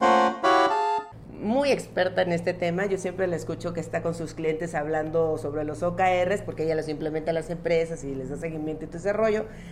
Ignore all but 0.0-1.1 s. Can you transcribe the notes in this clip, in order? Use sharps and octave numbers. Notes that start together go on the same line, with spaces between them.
A3 A#3 C#4 F4 C5 F#5
E4 F#4 G4 C#5 F5 B5
G#4 F5 A5